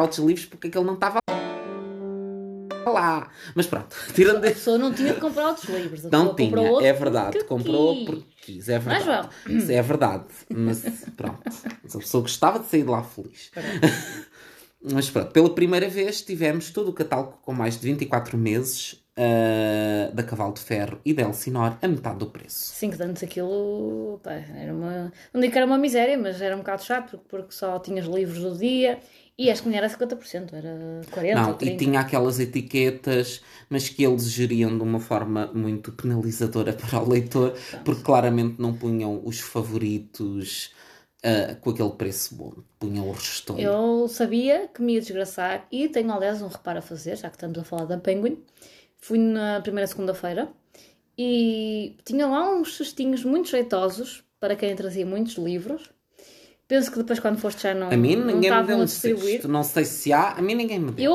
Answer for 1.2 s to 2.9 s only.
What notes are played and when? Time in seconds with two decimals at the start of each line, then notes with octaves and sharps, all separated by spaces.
1.28 F3 F#3 A3 D4
1.64 G3
2.00 G3
2.71 D5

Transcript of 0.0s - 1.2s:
outros livros porque aquele não estava